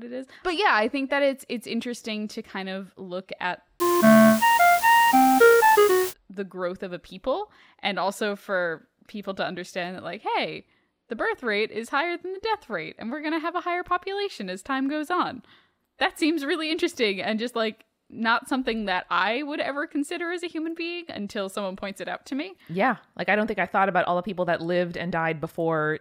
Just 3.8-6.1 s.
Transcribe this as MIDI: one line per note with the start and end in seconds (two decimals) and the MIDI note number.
3.81 3.98 65
4.03 4.33 57
4.42 4.58 82
4.60 4.75 77
4.83 5.12 82
5.13 5.40 60
5.40 5.57 70
5.62 5.77 81
5.77 5.86 68
5.89 6.04 66